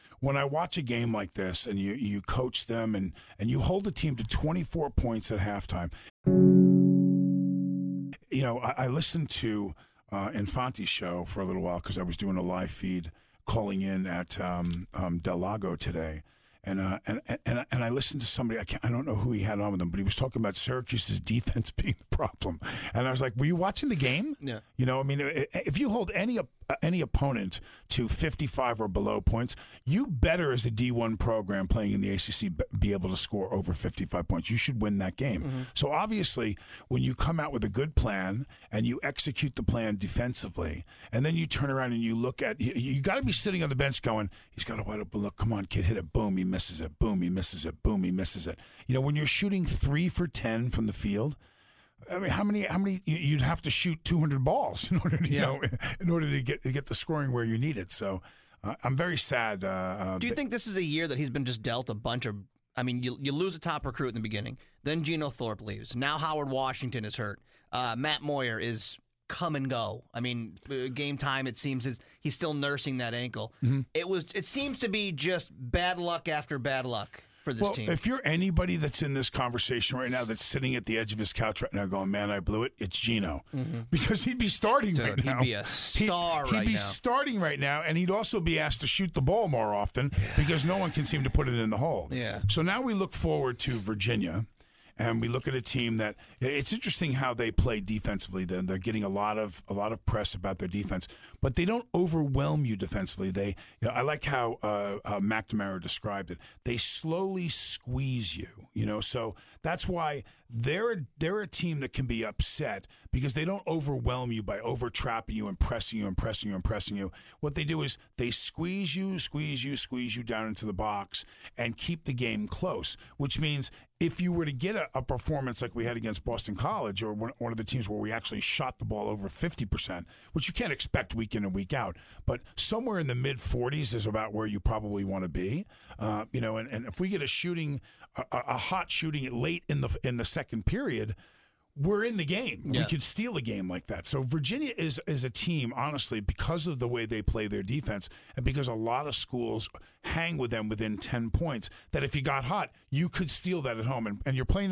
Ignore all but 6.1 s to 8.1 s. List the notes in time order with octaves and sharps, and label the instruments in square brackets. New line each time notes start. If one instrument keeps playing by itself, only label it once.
[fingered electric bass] C#3 F#3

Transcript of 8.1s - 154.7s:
you know, I, I listened to uh, show for a little while because I was doing a live feed calling in at um, um, Del Lago today. And, uh, and and and I listened to somebody. I can't, I don't know who he had on with him, but he was talking about Syracuse's defense being the problem. And I was like, "Were you watching the game? Yeah. You know, I mean, if you hold any any opponent to 55 or below points, you better as a D1 program playing in the ACC be able to score over 55 points. You should win that game. Mm-hmm. So obviously, when you come out with a good plan and you execute the plan defensively, and then you turn around and you look at you, you got to be sitting on the bench going, he's got to wide open look. Come on, kid, hit it. Boom, he misses it. Boom, he misses it. Boom, he misses it. You know, when you're shooting three for 10 from the field, I mean, how many? How many? You'd have to shoot 200 balls in order to, yeah. you know, in order to get to get the scoring where you need it. So, uh, I'm very sad. Uh, uh, Do you think this is a year that he's been just dealt a bunch of? I mean, you you lose a top recruit in the beginning, then Geno Thorpe leaves. Now Howard Washington is hurt. Uh, Matt Moyer is come and go. I mean, uh, game time it seems is he's still nursing that ankle. Mm-hmm. It was. It seems to be just bad luck after bad luck for this well, team. If you're anybody that's in this conversation right now that's sitting at the edge of his couch right now going, man, I blew it, it's Geno. Mm-hmm. Because he'd be starting Dude, right now. He'd be a star he'd, right He'd be now. starting right now, and he'd also be asked to shoot the ball more often because no one can seem to put it in the hole. Yeah. So now we look forward to Virginia and we look at a team that it's interesting how they play defensively. Then they're getting a lot of a lot of press about their defense, but they don't overwhelm you defensively. They, you know, I like how uh, uh, McNamara described it. They slowly squeeze you, you know. So that's why they're they're a team that can be upset because they don't overwhelm you by over trapping you and pressing you and pressing you and pressing you. What they do is they squeeze you, squeeze you, squeeze you down into the box and keep the game close, which means if you were to get a, a, performance like we had against Boston College or one, one, of the teams where we actually shot the ball over 50%, which you can't expect week in and week out, but somewhere in the mid 40s is about where you probably want to be. Uh, you know, and, and if we get a shooting, a, a hot shooting late in the in the second period, we're in the game. Yeah. We could steal a game like that. So Virginia is is a team, honestly, because of the way they play their defense, and because a lot of schools hang with them within ten points. That if you got hot, you could steal that at home, and, and you're playing